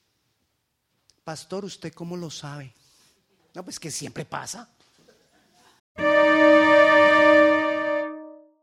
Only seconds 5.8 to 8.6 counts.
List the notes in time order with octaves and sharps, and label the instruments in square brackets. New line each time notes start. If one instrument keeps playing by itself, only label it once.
[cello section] D#4 D5